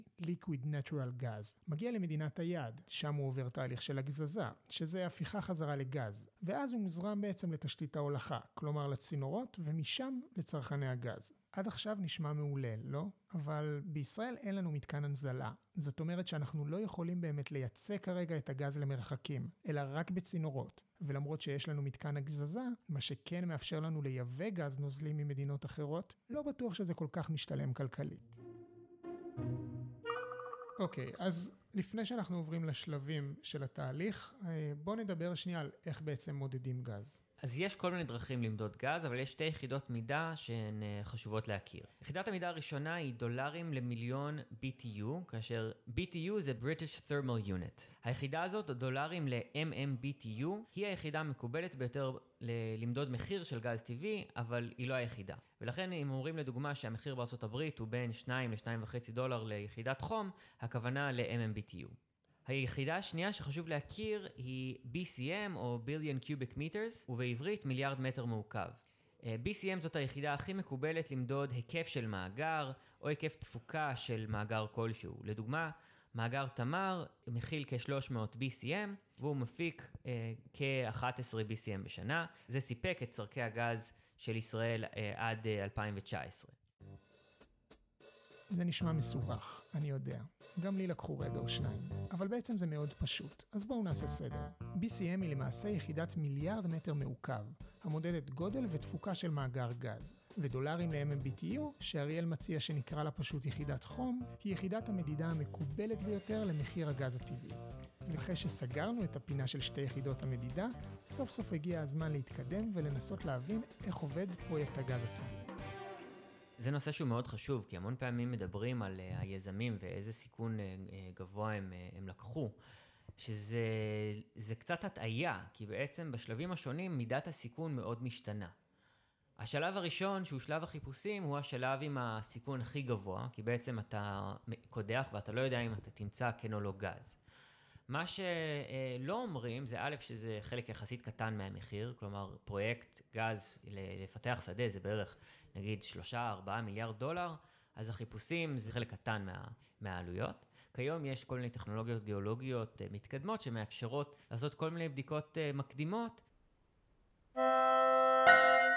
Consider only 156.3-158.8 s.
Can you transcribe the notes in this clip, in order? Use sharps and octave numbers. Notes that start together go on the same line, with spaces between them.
C4 E5
F5 F#6 A#6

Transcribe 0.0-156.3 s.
Liquid Natural Gas, מגיע למדינת היעד, שם הוא עובר תהליך של הגזזה, שזה הפיכה חזרה לגז, ואז הוא מוזרם בעצם לתשתית ההולכה, כלומר לצינורות, ומשם לצרכני הגז. עד עכשיו נשמע מעולה, לא? אבל בישראל אין לנו מתקן הנזלה. זאת אומרת שאנחנו לא יכולים באמת לייצא כרגע את הגז למרחקים, אלא רק בצינורות. ולמרות שיש לנו מתקן הגזזה, מה שכן מאפשר לנו לייבא גז נוזלי ממדינות אחרות, לא בטוח שזה כל כך משתלם כלכלית. אוקיי, okay, אז לפני שאנחנו עוברים לשלבים של התהליך, אה, בואו נדבר שנייה על איך בעצם מודדים גז. אז יש כל מיני דרכים למדוד גז, אבל יש שתי יחידות מידה שהן אה, חשובות להכיר. יחידת המידה הראשונה היא דולרים למיליון BTU, כאשר BTU זה British Thermal Unit. היחידה הזאת, דולרים ל-MMBTU, היא היחידה המקובלת ביותר ל- למדוד מחיר של גז טבעי, אבל היא לא היחידה. ולכן אם אומרים לדוגמה שהמחיר הברית הוא בין 2 ל-2.5 דולר ליחידת חום, הכוונה ל-MMBTU. היחידה השנייה שחשוב להכיר היא BCM או Billion Cubic Meters, ובעברית מיליארד מטר מעוקב. אה, BCM זאת היחידה הכי מקובלת למדוד היקף של מאגר, או היקף תפוקה של מאגר כלשהו. לדוגמה, מאגר תמר מכיל כ-300 BCM, והוא מפיק אה, כ-11 BCM בשנה. זה סיפק את צורכי הגז של ישראל אה, עד אה, 2019. זה נשמע מסובך, אני יודע. גם לי לקחו רגע או שניים. אבל בעצם זה מאוד פשוט. אז בואו נעשה סדר. BCM היא למעשה יחידת מיליארד מטר מעוקב, המודדת גודל ותפוקה של מאגר גז. ודולרים ל-MMBTU, שאריאל מציע שנקרא לה פשוט יחידת חום, היא יחידת המדידה המקובלת ביותר למחיר הגז הטבעי. ואחרי שסגרנו את הפינה של שתי יחידות המדידה, סוף סוף הגיע הזמן להתקדם ולנסות להבין איך עובד פרויקט הגז הטבעי. זה נושא שהוא מאוד חשוב, כי המון פעמים מדברים על uh, היזמים ואיזה סיכון uh, uh, גבוה הם, הם לקחו, שזה קצת הטעיה, כי בעצם בשלבים השונים מידת הסיכון מאוד משתנה. השלב הראשון, שהוא שלב החיפושים, הוא השלב עם הסיכון הכי גבוה, כי בעצם אתה קודח ואתה לא יודע אם אתה תמצא כן או לא גז. מה שלא אומרים זה א', שזה חלק יחסית קטן מהמחיר, כלומר פרויקט גז לפתח שדה זה בערך נגיד 3-4 מיליארד דולר, אז החיפושים זה חלק קטן מה, מהעלויות. כיום יש כל מיני טכנולוגיות גיאולוגיות אה, מתקדמות שמאפשרות לעשות כל מיני בדיקות אה, מקדימות